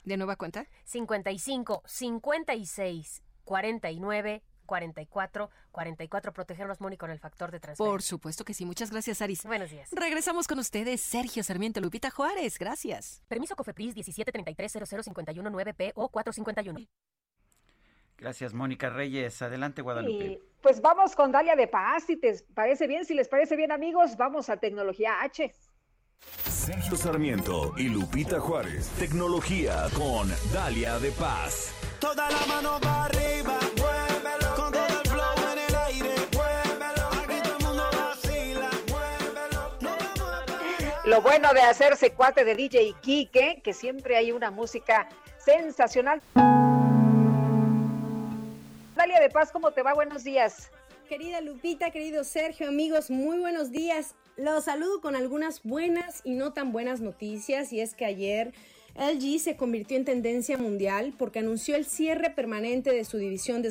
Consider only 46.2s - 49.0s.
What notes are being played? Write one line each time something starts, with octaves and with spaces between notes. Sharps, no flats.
C#3 A3 B3 G#5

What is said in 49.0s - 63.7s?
Dalia de Paz, ¿cómo te va? Buenos días. Querida Lupita, querido Sergio, amigos, muy buenos días. Los saludo con algunas buenas y no tan buenas noticias y es que ayer LG se convirtió en tendencia mundial porque anunció el cierre permanente de su división de